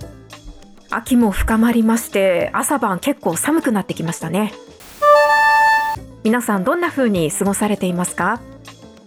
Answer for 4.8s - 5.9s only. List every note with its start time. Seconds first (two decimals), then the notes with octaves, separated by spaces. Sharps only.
5.02 D5
5.15 A5
5.29 A5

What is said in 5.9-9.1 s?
皆さんどんな風に過ごされていますか？